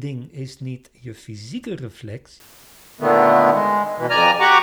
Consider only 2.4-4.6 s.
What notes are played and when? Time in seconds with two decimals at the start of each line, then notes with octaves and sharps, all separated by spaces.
3.00 A#2 D3 D#3 A3 B3
3.53 G#3
3.98 B2 E3
4.10 F2 D5 G#5 A#5 F6
4.40 F#4 G4 F#5 A#5 C#6 D6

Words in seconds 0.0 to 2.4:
ding is niet je fysieke reflex,